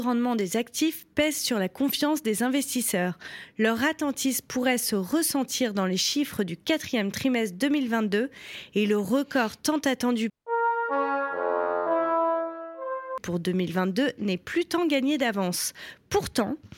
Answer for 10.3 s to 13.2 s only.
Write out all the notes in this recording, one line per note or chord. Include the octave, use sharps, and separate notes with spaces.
A#4
C#4
F2
E4
C5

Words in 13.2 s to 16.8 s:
pour 2022 n'est plus tant gagné d'avance. Pourtant,